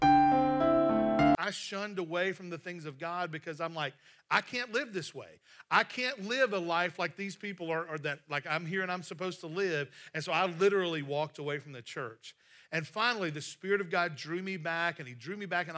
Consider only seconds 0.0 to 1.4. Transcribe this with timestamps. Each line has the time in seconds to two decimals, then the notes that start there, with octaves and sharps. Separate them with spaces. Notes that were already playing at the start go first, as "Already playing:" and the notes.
0.02 D3 G5
0.32 C4
0.60 E4
0.89 A3
1.19 D3 F5